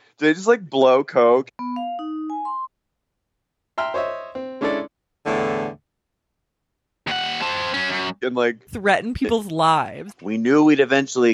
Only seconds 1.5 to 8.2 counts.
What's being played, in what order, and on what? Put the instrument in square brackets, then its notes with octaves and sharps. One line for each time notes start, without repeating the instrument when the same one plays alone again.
[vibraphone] B3
F5
D#4
G#5
C6
[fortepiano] E5 G5 A#5 C6 E6 F6
C5 C#5 D#5 E5
C4
G#3 C#4 D4 E4 A4 D5
[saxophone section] E2 A2 D3 E4
[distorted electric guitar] D#2 F#5
C4 A5
F#3 C#4
F#2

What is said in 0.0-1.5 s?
Do they just like blow coke